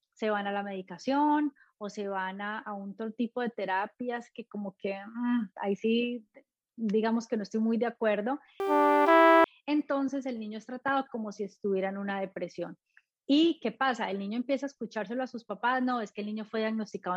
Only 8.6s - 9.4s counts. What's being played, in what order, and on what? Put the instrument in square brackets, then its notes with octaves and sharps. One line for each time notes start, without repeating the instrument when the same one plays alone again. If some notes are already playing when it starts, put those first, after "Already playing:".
Already playing: [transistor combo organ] G4
[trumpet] D4
E4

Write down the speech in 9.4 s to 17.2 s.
Entonces el niño es tratado como si estuviera en una depresión. ¿Y qué pasa? El niño empieza a escuchárselo a sus papás, no, es que el niño fue diagnosticado